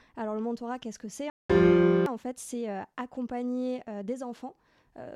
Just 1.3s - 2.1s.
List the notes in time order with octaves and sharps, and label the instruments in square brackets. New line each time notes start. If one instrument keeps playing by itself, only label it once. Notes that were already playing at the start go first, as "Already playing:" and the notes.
[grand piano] F3 G3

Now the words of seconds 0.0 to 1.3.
Alors le mentorat, qu'est-ce que c'est?